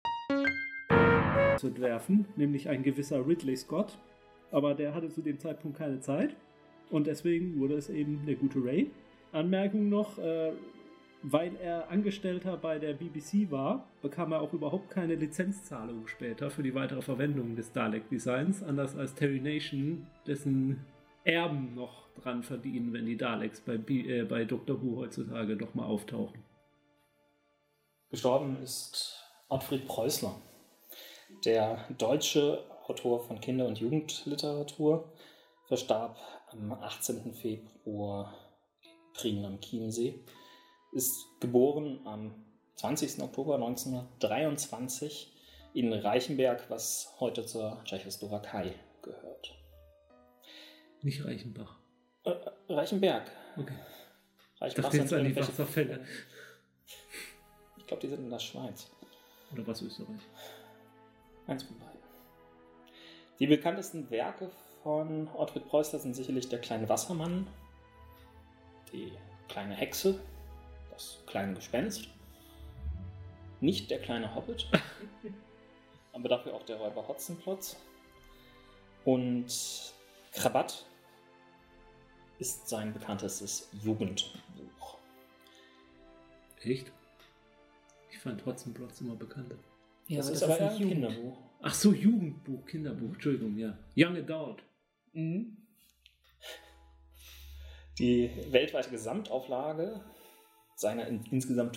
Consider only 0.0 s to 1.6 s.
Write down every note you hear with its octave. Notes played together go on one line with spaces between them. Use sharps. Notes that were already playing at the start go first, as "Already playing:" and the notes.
A#5
C#4
G6 C7
G1 F2 A2 A#4
C#5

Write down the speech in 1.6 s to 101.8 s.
zu entwerfen, nämlich ein gewisser Ridley Scott. Aber der hatte zu dem Zeitpunkt keine Zeit und deswegen wurde es eben der gute Ray. Anmerkung noch, äh, weil er Angestellter bei der BBC war, bekam er auch überhaupt keine Lizenzzahlung später für die weitere Verwendung des Dalek-Designs, anders als Terry Nation, dessen Erben noch dran verdienen, wenn die Daleks bei, äh, bei Doctor Who heutzutage doch mal auftauchen. Gestorben ist Ottfried Preußler, der deutsche Autor von Kinder- und Jugendliteratur, verstarb am 18. Februar in Prien am Chiemsee ist geboren am 20. Oktober 1923 in Reichenberg, was heute zur Tschechoslowakei gehört. Nicht Reichenbach. Äh, Reichenberg. Okay. Reichenbach Das sind an die Wasserfälle. Ich glaube, die sind in der Schweiz. Oder was Österreich? Eins von beiden. Die bekanntesten Werke von Ottfried Preußler sind sicherlich Der kleine Wassermann, Die kleine Hexe, Das kleine Gespenst, nicht Der kleine Hobbit, aber dafür auch Der Räuber Hotzenplotz und Krabat ist sein bekanntestes Jugendbuch. Echt? Ich fand Hotzenplotz immer bekannter. Ja, das aber ist aber ein Jugend. Kinderbuch. Ach so, Jugendbuch, Kinderbuch, Entschuldigung, ja. Young Adult. Mhm. Die weltweite Gesamtauflage seiner in insgesamt